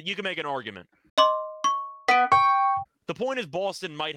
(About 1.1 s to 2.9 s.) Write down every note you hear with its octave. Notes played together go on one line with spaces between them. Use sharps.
D#5 C6 D6
C#6
B3 B6 D7
G5 C#6